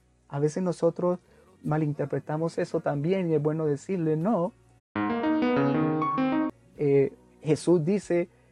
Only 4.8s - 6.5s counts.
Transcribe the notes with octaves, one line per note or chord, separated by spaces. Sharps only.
G#2
A#3
D#4
B3
C#3
D#3
C#6
C4
D#4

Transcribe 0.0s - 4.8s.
A veces nosotros malinterpretamos eso también y es bueno decirle, no,